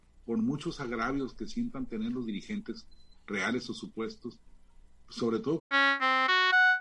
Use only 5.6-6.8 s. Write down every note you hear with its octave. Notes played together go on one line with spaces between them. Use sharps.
C#4
C4
F#4
F#5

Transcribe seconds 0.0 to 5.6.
por muchos agravios que sientan tener los dirigentes reales o supuestos, sobre todo